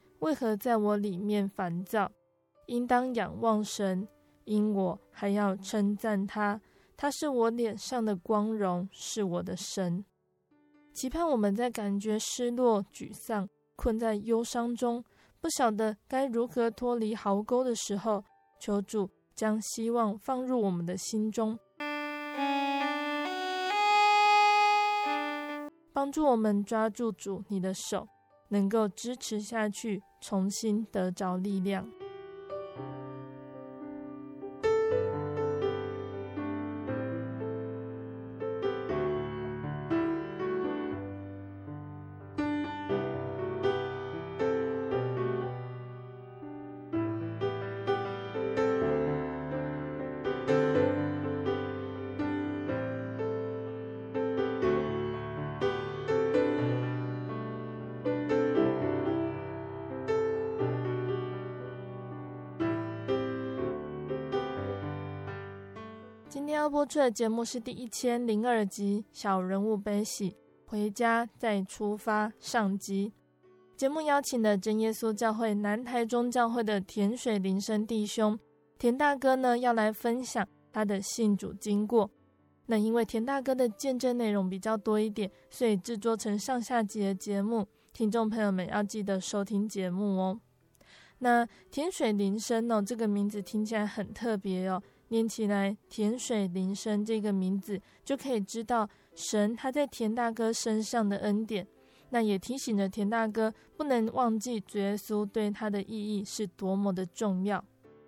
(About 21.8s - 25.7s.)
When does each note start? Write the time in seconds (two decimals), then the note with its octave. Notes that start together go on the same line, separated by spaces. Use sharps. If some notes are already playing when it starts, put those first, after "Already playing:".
Already playing: D4
22.36 C#4
22.80 D4
23.26 F#4
23.70 G#4
25.04 D4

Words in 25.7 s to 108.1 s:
帮助我们抓住主你的手，能够支持下去，重新得着力量。播出的节目是第一千零二集《小人物悲喜》，回家再出发上集。节目邀请的真耶稣教会南台中教会的田水林生弟兄，田大哥呢要来分享他的信主经过。那因为田大哥的见证内容比较多一点，所以制作成上下集的节目，听众朋友们要记得收听节目哦。那田水林生哦，这个名字听起来很特别哦。念起来“田水林生”这个名字，就可以知道神他在田大哥身上的恩典。那也提醒着田大哥不能忘记主耶稣对他的意义是多么的重要。